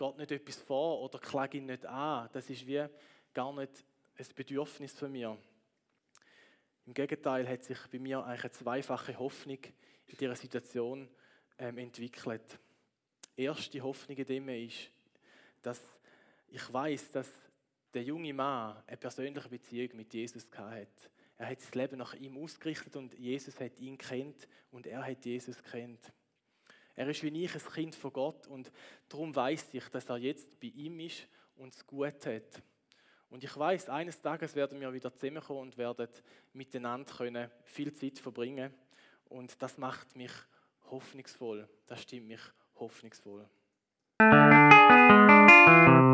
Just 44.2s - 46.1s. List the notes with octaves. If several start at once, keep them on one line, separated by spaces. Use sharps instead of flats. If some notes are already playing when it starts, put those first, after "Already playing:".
Already playing: A3
D3
D4
G#4
B3
G#3
D4
F4
E3
C3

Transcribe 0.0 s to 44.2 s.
Gott nicht etwas vor oder klage ihn nicht an. Das ist wie gar nicht ein Bedürfnis von mir. Im Gegenteil hat sich bei mir eigentlich eine zweifache Hoffnung in dieser Situation ähm, entwickelt. Die erste Hoffnung in dem ist, dass ich weiß, dass der junge Mann eine persönliche Beziehung mit Jesus hat. Er hat das Leben nach ihm ausgerichtet und Jesus hat ihn kennt und er hat Jesus kennt. Er ist wie ich ein Kind von Gott und darum weiß ich, dass er jetzt bei ihm ist und es gut hat. Und ich weiß, eines Tages werden wir wieder zusammenkommen und werden miteinander können viel Zeit verbringen. Und das macht mich hoffnungsvoll. Das stimmt mich hoffnungsvoll.